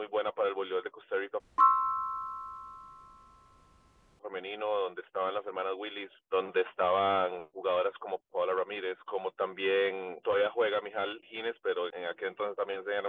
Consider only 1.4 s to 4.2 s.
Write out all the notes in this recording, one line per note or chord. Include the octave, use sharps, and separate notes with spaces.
C6 C#6 E6